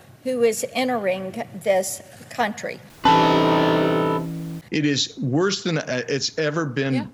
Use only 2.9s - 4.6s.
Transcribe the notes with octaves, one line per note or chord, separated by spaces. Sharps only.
C3 E3 G3 C#4 D#4 A4 B4 A5